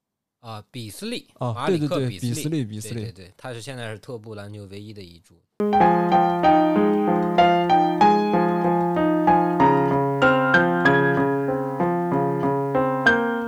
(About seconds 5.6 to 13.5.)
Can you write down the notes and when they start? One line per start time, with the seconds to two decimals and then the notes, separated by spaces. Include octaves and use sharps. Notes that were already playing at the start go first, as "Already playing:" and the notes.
Already playing: G#3
5.73 G5
5.80 F3 G#5
6.12 F3 G5
6.43 D#4 G5
6.76 G#3
7.08 F3
7.38 F3 F5
7.70 D#4 G5
8.01 G#3 G#5
8.33 F3
8.64 F3
8.96 D#4
9.27 F3 G#5
9.60 C#3 A#5
9.91 C#3
10.22 C4 F6
10.54 F3 G6
10.85 C#3 G#6
11.17 C#3
11.48 C4
11.80 F3
12.12 C#3
12.43 C#3
12.75 C4
13.06 A#3 G6